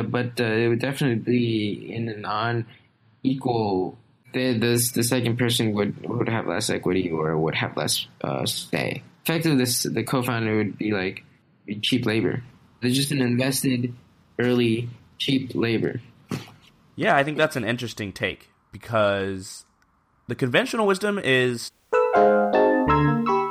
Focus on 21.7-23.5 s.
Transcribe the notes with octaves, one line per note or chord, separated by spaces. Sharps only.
A4 B4 E6
G#3 D#4 G#4 C5 F5 F#5
C4 D#4 F#4 G#4 A5
D2 D3 A#5 C6 E6 G#6
A#3
G4 B5 C#6 E6